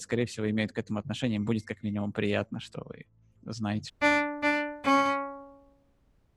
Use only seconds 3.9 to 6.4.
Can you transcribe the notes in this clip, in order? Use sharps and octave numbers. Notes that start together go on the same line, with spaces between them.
D4
D4
C#4